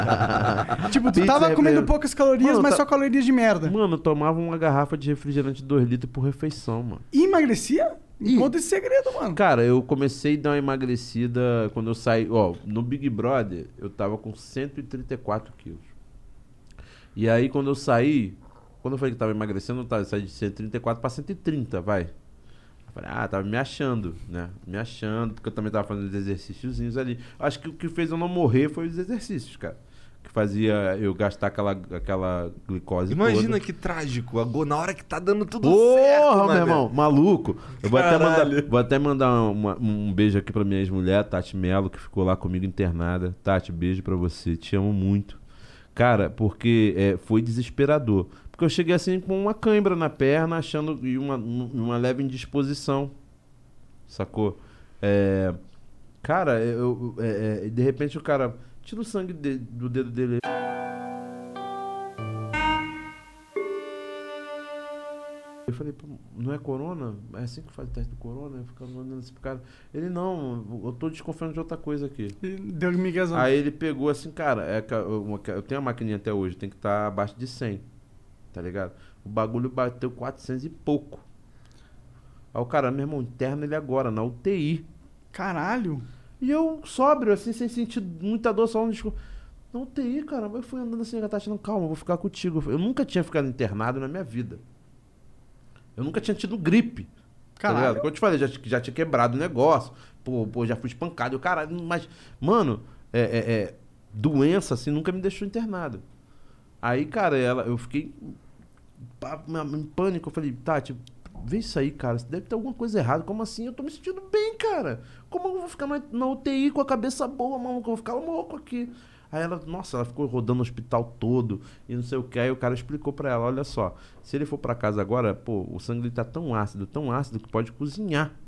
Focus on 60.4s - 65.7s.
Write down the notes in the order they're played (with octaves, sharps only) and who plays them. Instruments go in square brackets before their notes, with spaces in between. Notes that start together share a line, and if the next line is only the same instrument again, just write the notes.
[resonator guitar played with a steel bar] F#2 B2 B3 [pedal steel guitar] G5
[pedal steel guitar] G4
[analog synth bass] A2 [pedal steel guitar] D5
[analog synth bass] G1 [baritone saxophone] D#4
[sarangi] D4 [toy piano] G4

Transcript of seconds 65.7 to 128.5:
Eu falei, não é corona? É assim que faz o teste do corona? Eu ficava olhando esse cara. Ele, não, eu tô desconfiando de outra coisa aqui. Deu miguezão. Aí ele pegou assim, cara, é, ca- eu tenho a maquininha até hoje, tem que estar abaixo de 100, tá ligado? O bagulho bateu 400 e pouco. Aí o cara, meu irmão, interna ele agora, na UTI. Caralho. E eu, sóbrio, assim, sem sentir muita dor, só um disco. Na UTI, cara, eu fui andando assim, a Tati, não, calma, eu vou ficar contigo. Eu nunca tinha ficado internado na minha vida. Eu nunca tinha tido gripe. Tá Caralho. ligado? Como eu te falei, já, já tinha quebrado o negócio. Pô, pô, já fui espancado. caralho, mas, mano, é, é- é, doença assim nunca me deixou internado. Aí, cara, ela, eu fiquei em pânico. Eu falei, Tati, vê isso aí, cara. Deve ter alguma coisa errada. Como assim? Eu tô me sentindo bem, cara. Como eu vou ficar na, na UTI com a cabeça boa, maluco? Eu vou ficar louco aqui. Aí ela, nossa, ela ficou rodando o hospital todo e não sei o que. Aí o cara explicou pra ela: olha só, se ele for pra casa agora, pô, o sangue dele tá tão ácido, tão ácido que pode cozinhar